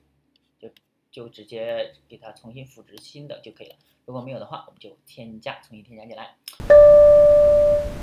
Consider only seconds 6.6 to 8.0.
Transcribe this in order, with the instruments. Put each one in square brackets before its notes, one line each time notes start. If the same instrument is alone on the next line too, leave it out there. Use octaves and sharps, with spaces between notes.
[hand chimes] D5 A6